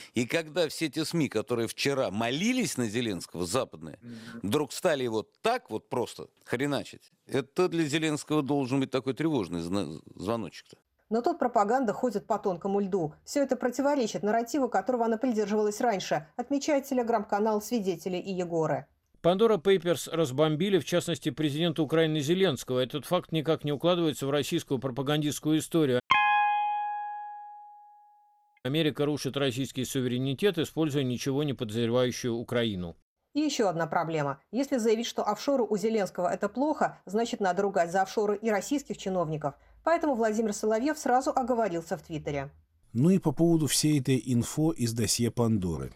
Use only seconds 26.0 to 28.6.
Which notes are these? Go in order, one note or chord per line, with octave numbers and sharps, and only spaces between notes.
G#5 C6